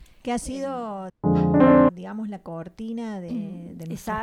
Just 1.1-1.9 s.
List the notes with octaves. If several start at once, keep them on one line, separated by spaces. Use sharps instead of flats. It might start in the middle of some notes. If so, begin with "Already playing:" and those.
F2 D3 F3 G#3
D4
C4
D4